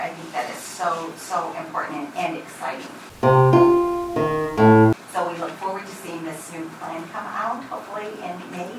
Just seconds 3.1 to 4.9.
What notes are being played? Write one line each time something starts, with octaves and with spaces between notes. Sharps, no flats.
C3
F4
D#3
A2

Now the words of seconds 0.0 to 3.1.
I think that is so so important and exciting.